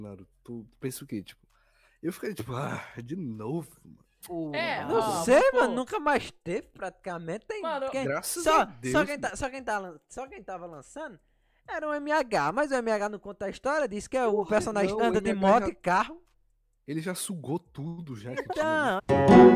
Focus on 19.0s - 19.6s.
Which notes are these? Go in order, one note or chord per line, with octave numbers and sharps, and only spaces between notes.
C#3
G#3 B3 F#4